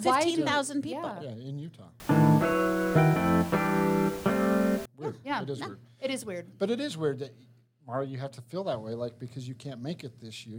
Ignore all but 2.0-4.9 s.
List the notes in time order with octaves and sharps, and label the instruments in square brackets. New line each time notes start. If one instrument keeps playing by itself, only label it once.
[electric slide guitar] A2 D#3 E3 D4
F#3 E4 B4 C#5
D#3 E4 F#4 G5
F2 A3 E4 G5
E3 G3 A3 D4 G4
G3 A3 A#3 C4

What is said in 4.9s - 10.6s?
Weird. yeah, it is no, weird. it is weird. But it is weird that Maura, you have to feel that way, like because you can't make it this year,